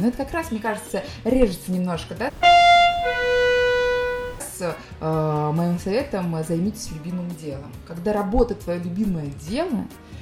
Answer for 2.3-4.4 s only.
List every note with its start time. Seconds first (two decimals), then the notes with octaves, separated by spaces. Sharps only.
2.43 F5
3.04 B4